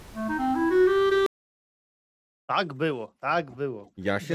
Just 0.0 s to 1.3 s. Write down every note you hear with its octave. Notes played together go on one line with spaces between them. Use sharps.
A3
D#4
C4
E4
F#4
G4
G4